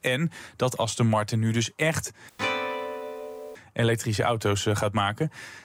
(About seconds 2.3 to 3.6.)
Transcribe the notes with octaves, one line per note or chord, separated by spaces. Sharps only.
B3 C4 A4 B4 D5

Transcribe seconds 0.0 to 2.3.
En dat Aston Martin nu dus echt